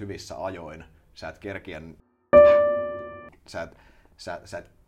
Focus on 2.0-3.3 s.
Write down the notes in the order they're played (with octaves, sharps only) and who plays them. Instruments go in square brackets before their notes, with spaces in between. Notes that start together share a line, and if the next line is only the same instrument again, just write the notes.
[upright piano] D5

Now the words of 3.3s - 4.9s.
sä et, sä, sä et,